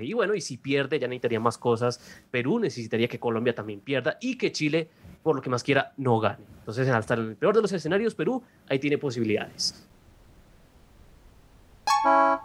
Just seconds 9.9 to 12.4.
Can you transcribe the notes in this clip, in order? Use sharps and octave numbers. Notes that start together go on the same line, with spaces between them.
G#5 A5 C#6
C#4 E4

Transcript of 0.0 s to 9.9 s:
Y bueno, y si pierde, ya necesitaría más cosas. Perú necesitaría que Colombia también pierda y que Chile por lo que más quiera, no gane. Entonces, hasta el peor de los escenarios, Perú ahí tiene posibilidades.